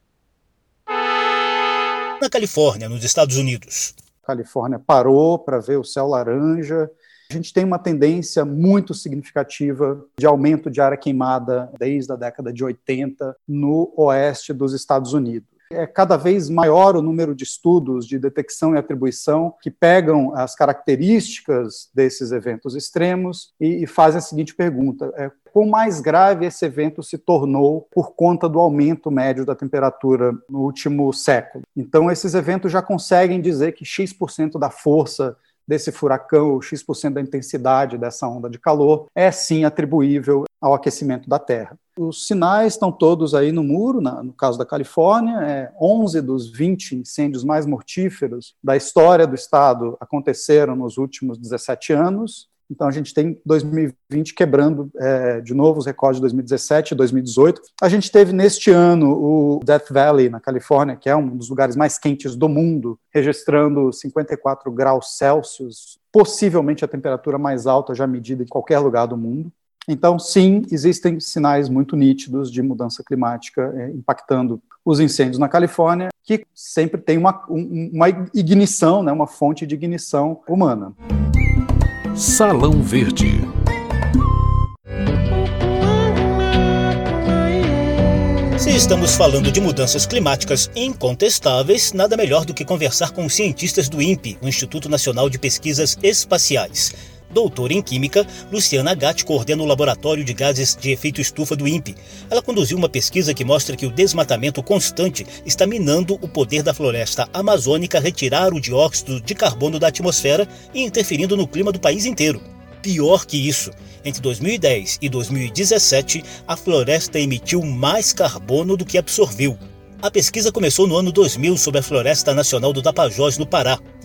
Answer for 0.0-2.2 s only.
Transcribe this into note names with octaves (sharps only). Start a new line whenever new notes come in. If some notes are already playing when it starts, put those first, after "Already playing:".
B3 G#4 A4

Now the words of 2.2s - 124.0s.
na Califórnia, nos Estados Unidos. A Califórnia parou para ver o céu laranja. A gente tem uma tendência muito significativa de aumento de área queimada desde a década de 80 no oeste dos Estados Unidos. É cada vez maior o número de estudos de detecção e atribuição que pegam as características desses eventos extremos e, e fazem a seguinte pergunta: é, quão mais grave esse evento se tornou por conta do aumento médio da temperatura no último século? Então, esses eventos já conseguem dizer que X% da força desse furacão, o X% da intensidade dessa onda de calor, é sim atribuível ao aquecimento da Terra. Os sinais estão todos aí no muro, na, no caso da Califórnia, é, 11 dos 20 incêndios mais mortíferos da história do estado aconteceram nos últimos 17 anos. Então a gente tem 2020 quebrando é, de novo os recordes de 2017 e 2018. A gente teve neste ano o Death Valley, na Califórnia, que é um dos lugares mais quentes do mundo, registrando 54 graus Celsius, possivelmente a temperatura mais alta já medida em qualquer lugar do mundo. Então, sim, existem sinais muito nítidos de mudança climática é, impactando os incêndios na Califórnia, que sempre tem uma, um, uma ignição, né, uma fonte de ignição humana. Salão Verde. Se estamos falando de mudanças climáticas incontestáveis, nada melhor do que conversar com os cientistas do INPE, o Instituto Nacional de Pesquisas Espaciais. Doutora em Química, Luciana Gatti coordena o Laboratório de Gases de Efeito Estufa do INPE. Ela conduziu uma pesquisa que mostra que o desmatamento constante está minando o poder da floresta amazônica retirar o dióxido de carbono da atmosfera e interferindo no clima do país inteiro. Pior que isso, entre 2010 e 2017, a floresta emitiu mais carbono do que absorveu. A pesquisa começou no ano 2000 sobre a Floresta Nacional do Tapajós, no Pará.